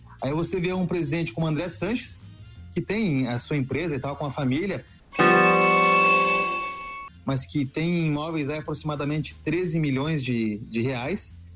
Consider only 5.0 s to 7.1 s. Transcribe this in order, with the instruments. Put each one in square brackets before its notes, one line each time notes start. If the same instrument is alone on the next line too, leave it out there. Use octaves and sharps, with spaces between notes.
[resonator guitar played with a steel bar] F3 G3 B3 [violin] C#6 E7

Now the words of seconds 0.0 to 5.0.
Aí você vê um presidente como André Sanches, que tem a sua empresa e tal, com a família,